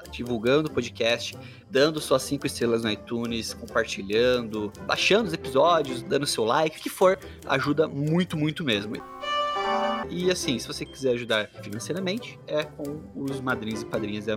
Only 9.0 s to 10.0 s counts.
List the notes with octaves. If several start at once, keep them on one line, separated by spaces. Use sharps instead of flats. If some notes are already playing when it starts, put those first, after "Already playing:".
Already playing: C4 F#4
D5
G3 D5
A3
B3
A3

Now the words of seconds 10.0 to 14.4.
E assim, se você quiser ajudar financeiramente, é com os madrinhos e padrinhas, é a